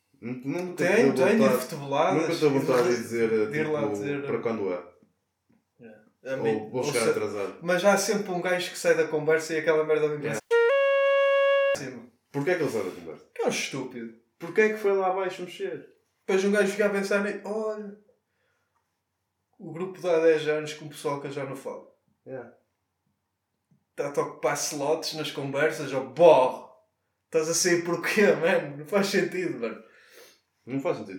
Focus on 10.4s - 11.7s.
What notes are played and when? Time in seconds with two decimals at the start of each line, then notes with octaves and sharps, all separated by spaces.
10.51 A#4
10.69 C#5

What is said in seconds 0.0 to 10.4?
Não, não Tem, tem, de futeboladas. Nunca tenho vontade de dizer de tipo, dizer- para quando é. A mim- Ou vou ou chegar se- atrasado. Mas há sempre um gajo que sai da conversa e aquela merda vem para Yeah.